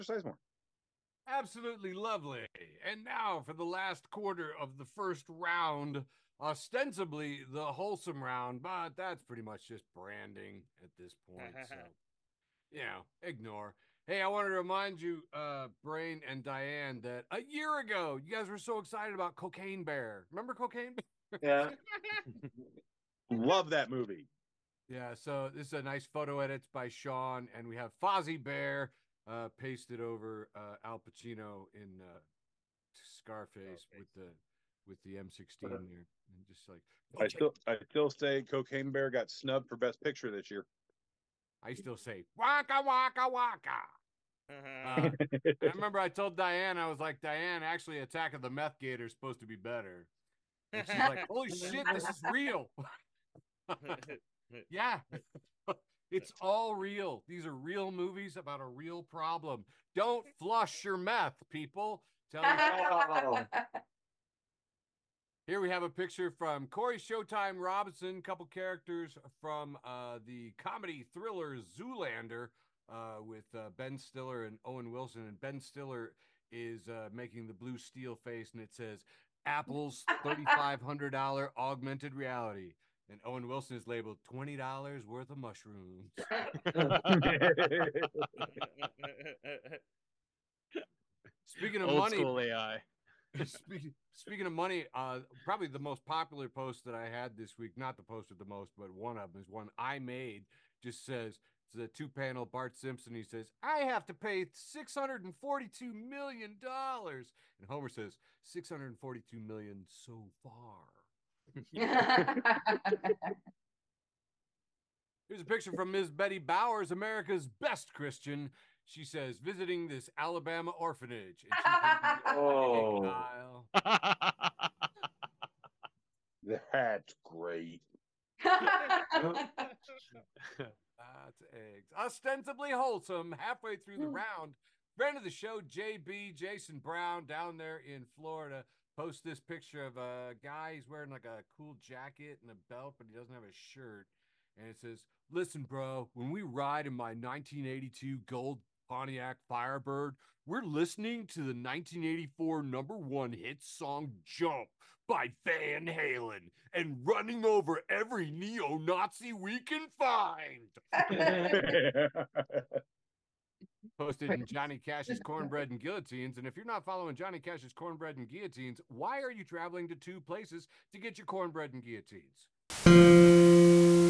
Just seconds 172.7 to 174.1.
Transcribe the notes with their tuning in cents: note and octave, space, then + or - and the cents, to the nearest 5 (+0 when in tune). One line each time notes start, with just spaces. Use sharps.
F3 -20